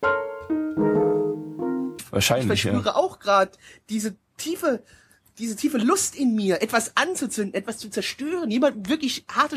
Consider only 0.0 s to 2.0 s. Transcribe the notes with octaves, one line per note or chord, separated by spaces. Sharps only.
A4 A#4 C#5 C6 F6
D#4
D#3 E3 G#3 G#4 A#4
E3 A#3 A4
C4 F4 A#4